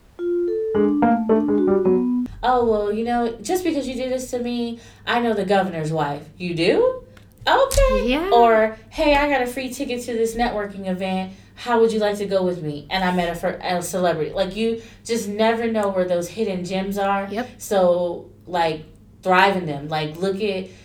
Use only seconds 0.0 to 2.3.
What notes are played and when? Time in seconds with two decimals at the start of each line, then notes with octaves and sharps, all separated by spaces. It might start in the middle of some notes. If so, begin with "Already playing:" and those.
0.19 F4
0.48 A4
0.75 G#3 D4
1.02 A3 A#3
1.29 A3 D4
1.48 G#3
1.58 F#4
1.67 G3
1.85 F#3 B3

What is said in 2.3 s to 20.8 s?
Oh well you know just because you do this to me i know the governor's wife. You do okay Yeah. or hey i got a free ticket to this networking event how would you like to go with me and i met a, fir- a celebrity like you just never know where those hidden gems are Yep. so like thrive in them like look at